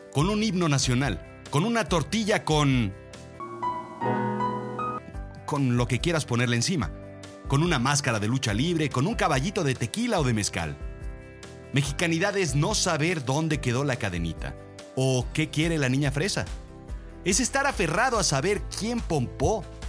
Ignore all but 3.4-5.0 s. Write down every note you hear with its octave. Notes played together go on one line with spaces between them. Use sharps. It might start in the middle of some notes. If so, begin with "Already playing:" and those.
Already playing: A#2 C#6
B5
B2 G#3 B3 A#5
B5
D#6